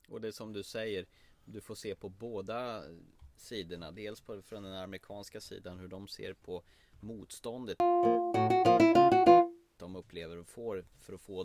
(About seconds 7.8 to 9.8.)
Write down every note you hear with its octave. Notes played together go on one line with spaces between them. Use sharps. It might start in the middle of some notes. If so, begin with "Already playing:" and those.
Already playing: F4
F3 A#3
A2 F#4
F#4
F3 A#3 F4
E4
C#3 F4
F#4
E3 F4